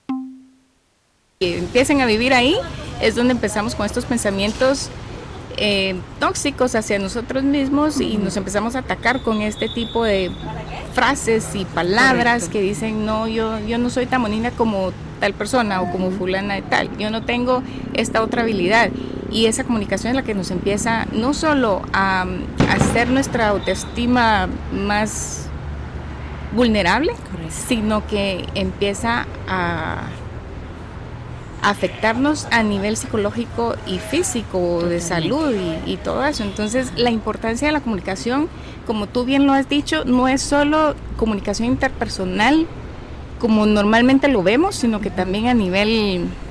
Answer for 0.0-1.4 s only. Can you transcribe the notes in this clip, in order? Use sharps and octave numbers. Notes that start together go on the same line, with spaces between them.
C4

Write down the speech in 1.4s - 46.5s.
y empiecen a vivir ahí, es donde empezamos con estos pensamientos eh, tóxicos hacia nosotros mismos y nos empezamos a atacar con este tipo de frases y palabras Correcto. que dicen, no, yo, yo no soy tan bonita como tal persona o como fulana de tal, yo no tengo esta otra habilidad. Y esa comunicación es la que nos empieza no solo a, a hacer nuestra autoestima más vulnerable, Correcto. sino que empieza a afectarnos a nivel psicológico y físico, de salud y, y todo eso. Entonces, la importancia de la comunicación, como tú bien lo has dicho, no es solo comunicación interpersonal como normalmente lo vemos, sino que también a nivel